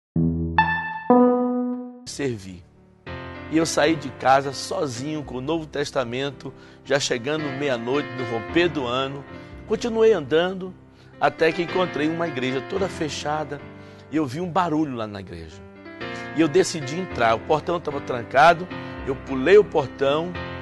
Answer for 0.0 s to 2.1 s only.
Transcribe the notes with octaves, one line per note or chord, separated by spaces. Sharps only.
E2
A5
B3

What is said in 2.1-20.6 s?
servir. E eu saí de casa sozinho com o Novo Testamento, já chegando meia-noite, no romper do ano. Continuei andando até que encontrei uma igreja toda fechada e eu vi um barulho lá na igreja. E eu decidi entrar. O portão estava trancado, eu pulei o portão